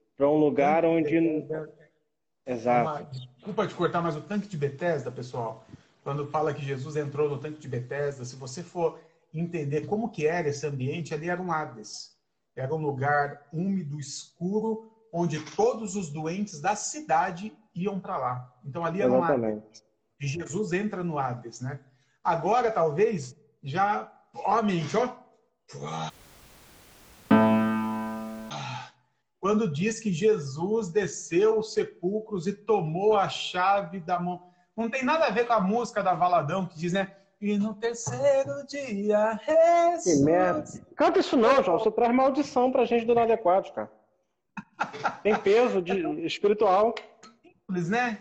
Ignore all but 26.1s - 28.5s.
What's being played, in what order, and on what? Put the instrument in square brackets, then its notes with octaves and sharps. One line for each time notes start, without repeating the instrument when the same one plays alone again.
[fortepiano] A2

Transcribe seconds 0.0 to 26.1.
para um lugar onde. Exato. desculpa te cortar, mas o tanque de Bethesda, pessoal, quando fala que Jesus entrou no tanque de Bethesda, se você for entender como que era esse ambiente, ali era um Hades. Era um lugar úmido, escuro, onde todos os doentes da cidade iam para lá. Então ali era Exatamente. um Hades. E Jesus entra no Hades, né? Agora, talvez, já, ó, mente, ó,